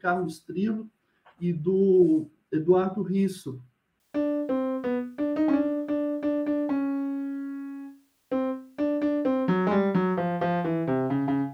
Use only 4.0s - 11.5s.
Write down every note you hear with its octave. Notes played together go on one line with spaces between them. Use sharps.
D4
C4
B3
D4
D#4
C#4
D4
D4
D4
D4
C#4
C4
D4
D4
C4
F#3
G#3
G3
F#3
F3
F3
E3
C3
C#3
C#3